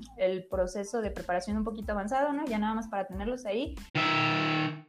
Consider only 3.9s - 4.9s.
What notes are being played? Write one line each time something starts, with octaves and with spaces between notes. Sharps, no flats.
D#3 E5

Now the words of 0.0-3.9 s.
el proceso de preparación un poquito avanzado, ¿no? Ya nada más para tenerlos ahí.